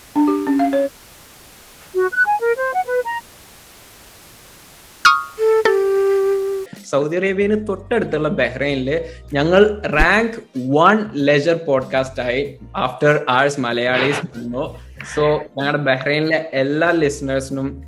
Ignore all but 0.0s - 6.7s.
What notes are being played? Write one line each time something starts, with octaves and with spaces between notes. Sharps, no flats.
D4
G4
C#4
F5
C#5
F#4
F#6
G#5
A#4
C5
F#5
B4
A#5
C#6 D#6 F6
A4
G4 A4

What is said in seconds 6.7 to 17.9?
സൗദി അറേബ്യന് തൊട്ടടുത്തുള്ള ബഹ്റൈനിൽ ഞങ്ങൾ റാങ്ക് വൺ ലെജർ പോഡ്കാസ്റ്റ് ആയി ആഫ്റ്റർ ആഴ്സ് മലയാളീസ് സോ ഞങ്ങളുടെ ബഹ്റൈനിലെ എല്ലാ ലിസണേഴ്സിനും